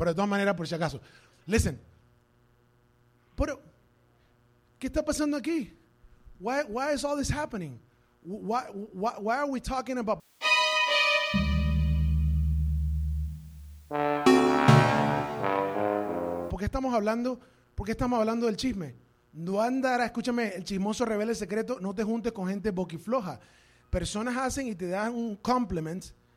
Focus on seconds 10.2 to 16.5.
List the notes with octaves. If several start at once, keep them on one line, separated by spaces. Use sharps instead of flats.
D#5 B5 D#6
D5 D#5
D2 D#3 G3 G#3
D3
D2 C4 F#4
B2 D3 A3
G2
G#2
F2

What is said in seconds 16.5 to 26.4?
¿Por qué estamos hablando? ¿Por qué estamos hablando del chisme? No andará, escúchame, el chismoso revela el secreto, no te juntes con gente boquifloja. Personas hacen y te dan un compliment